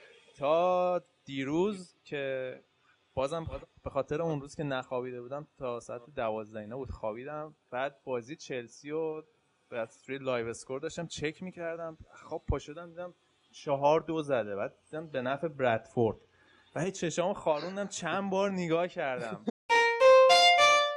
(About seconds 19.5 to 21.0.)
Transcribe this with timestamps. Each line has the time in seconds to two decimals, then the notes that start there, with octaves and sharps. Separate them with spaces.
19.70 A#4
20.00 C5
20.30 F5
20.59 D5